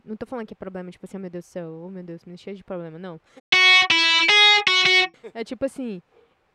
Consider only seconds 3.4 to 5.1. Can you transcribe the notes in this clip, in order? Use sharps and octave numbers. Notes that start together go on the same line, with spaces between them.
F#4
E4
G#4
F#4
F#4